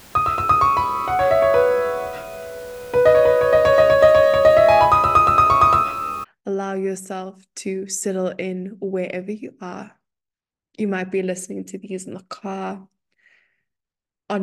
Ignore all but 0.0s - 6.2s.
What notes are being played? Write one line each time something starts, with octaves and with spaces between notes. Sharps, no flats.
D#6
E6
E6
D#6
C#6
B5
F#5
C#5
E5
C#5
B4
B4
D#5
C#5
B4
C#5
D#5
C#5
D#5
C#5
D#5
C#5
C#5
D#5
E5
G#5
B5
D#6
E6
D#6
E6
D#6
C#6
D#6
E6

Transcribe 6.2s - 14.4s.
allow yourself to settle in wherever you are. You might be listening to these in the car, on